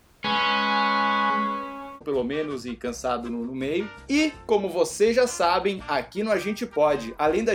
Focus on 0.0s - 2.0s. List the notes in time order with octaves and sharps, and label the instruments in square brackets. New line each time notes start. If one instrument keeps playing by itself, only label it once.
[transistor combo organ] G#3 B4 [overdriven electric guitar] C#4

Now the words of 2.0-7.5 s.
pelo menos e cansado no, no meio. E, como vocês já sabem, aqui no A Gente Pode, além da